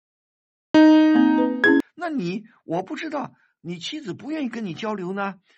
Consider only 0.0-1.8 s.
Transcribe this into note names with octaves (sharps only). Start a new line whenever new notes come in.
D#4
A#3 C4
B4
C#4 E4 G#4 G#6